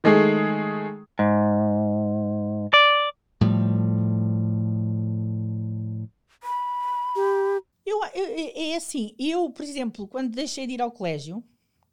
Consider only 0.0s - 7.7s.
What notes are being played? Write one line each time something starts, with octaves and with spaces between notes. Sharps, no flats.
D#3 G#3 A3 G#4
G#2
D5
A2 F3 G3
B5
G4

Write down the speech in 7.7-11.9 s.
Eu, eu, é assim, eu, por exemplo, quando deixei de ir ao colégio,